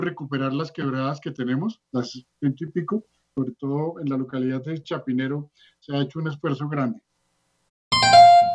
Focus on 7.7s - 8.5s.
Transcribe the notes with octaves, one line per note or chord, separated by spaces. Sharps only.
C6
G5
F5